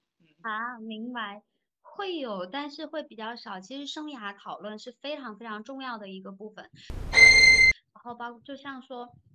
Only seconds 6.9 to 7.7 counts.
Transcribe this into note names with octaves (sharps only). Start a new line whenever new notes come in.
C7